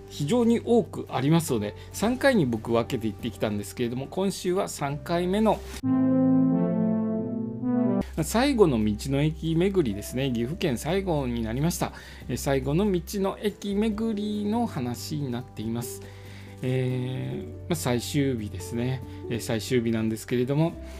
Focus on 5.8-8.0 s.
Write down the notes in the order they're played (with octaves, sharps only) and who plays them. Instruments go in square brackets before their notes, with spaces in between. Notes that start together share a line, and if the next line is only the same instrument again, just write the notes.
[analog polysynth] A2 E3 C4
A2 F3 A3
B2
B3
A3
B2 G3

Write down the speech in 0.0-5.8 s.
非常に多くありますので3回に僕分けていってきたんですけれども今週は3回目の